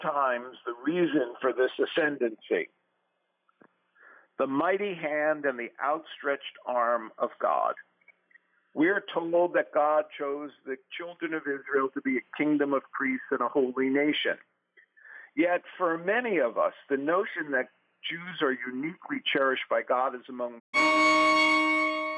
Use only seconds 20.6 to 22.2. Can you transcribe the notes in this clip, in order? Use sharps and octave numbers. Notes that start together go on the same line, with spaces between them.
D#4 C#6